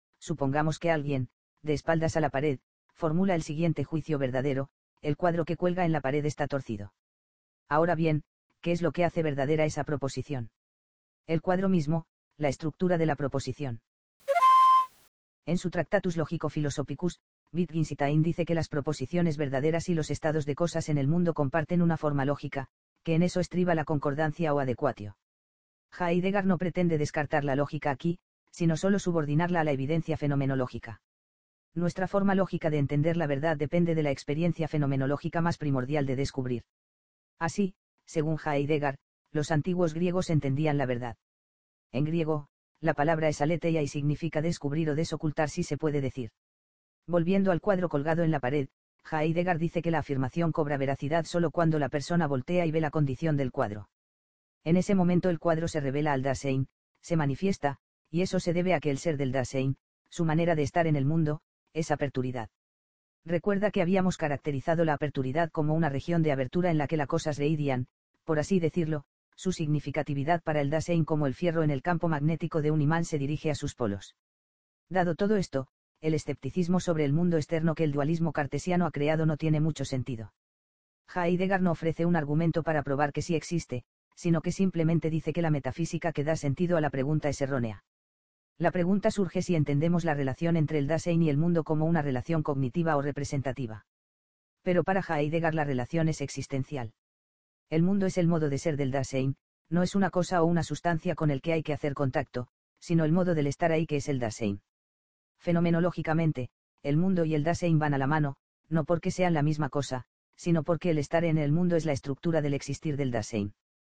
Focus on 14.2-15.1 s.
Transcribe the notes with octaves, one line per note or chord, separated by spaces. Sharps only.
C#5
F5
C6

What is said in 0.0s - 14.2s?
supongamos que alguien, de espaldas a la pared, formula el siguiente juicio verdadero, el cuadro que cuelga en la pared está torcido. Ahora bien, ¿qué es lo que hace verdadera esa proposición? El cuadro mismo, la estructura de la proposición.